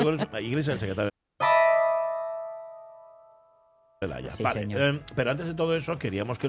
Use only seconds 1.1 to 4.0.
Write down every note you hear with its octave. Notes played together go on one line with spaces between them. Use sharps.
D#5 E5 A5 B5 D6 A#6